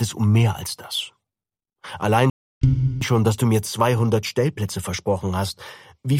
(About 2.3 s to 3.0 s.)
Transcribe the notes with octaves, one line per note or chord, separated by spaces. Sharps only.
C3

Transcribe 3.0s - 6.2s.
schon, dass du mir 200 Stellplätze versprochen hast. Wie